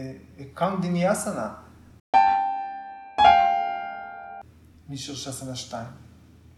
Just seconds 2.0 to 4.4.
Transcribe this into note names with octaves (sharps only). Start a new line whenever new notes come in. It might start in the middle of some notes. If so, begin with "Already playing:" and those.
G5 A5
G#5
F5 G5